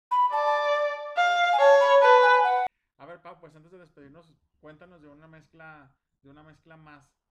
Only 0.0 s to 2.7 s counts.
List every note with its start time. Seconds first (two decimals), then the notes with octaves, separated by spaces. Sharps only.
0.11 B5
0.32 D5 A5
0.46 A5
1.17 F5
1.53 G#5
1.59 C#5 A5
1.80 B5
2.02 B4 A5
2.23 G#5
2.44 F#5